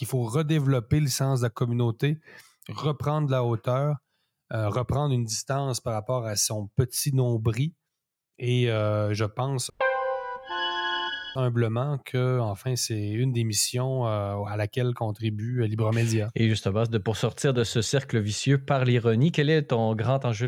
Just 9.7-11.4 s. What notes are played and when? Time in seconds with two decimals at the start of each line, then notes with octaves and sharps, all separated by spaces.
9.81 B4 C5 G5 B5
10.50 F4 A5 F#6 G#6